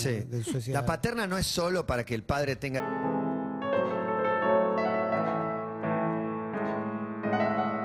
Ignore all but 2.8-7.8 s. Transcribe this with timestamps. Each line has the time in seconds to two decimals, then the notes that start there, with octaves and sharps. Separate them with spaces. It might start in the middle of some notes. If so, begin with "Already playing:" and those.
Already playing: C3 E3 G#3 G#4 A4
3.03 C3 E3 G#3
3.62 C#5
3.73 A2 F#3 A3 C5
3.91 A4
4.08 A4
4.19 C5
4.24 A4
4.42 A2 F#3 A3 C#5
4.78 E5
4.85 F#5
4.94 E5
5.12 A2 E3 A3 E5
5.83 A2 E3 A3
6.53 A2 G#3
7.23 A2 G#3 D#5
7.33 F#5
7.40 E5
7.58 F#5